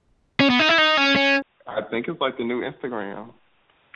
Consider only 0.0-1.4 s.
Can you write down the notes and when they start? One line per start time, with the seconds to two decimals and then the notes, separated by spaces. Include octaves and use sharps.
0.40 C#4
0.50 B3
0.59 D#4
0.69 E4
0.78 D#4
0.97 C#4
1.16 C#4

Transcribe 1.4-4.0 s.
I think it's like the new Instagram.